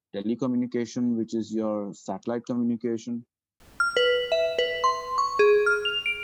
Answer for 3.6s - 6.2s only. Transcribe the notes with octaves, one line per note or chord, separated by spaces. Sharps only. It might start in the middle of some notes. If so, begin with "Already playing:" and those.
F6
B4
E5
B4
C6
C#6
G#4
F6
F7
D7